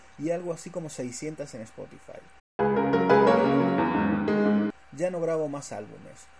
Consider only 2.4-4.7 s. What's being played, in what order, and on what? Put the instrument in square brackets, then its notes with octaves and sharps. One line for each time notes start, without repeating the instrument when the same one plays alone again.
[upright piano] C#2 G#4 B4
C#3 A#4
F#3 A#4
C#2 G#4 B4
A#3 A#4 C#5
C#3
F#3
E2
G#2
D#3
G#3
G#2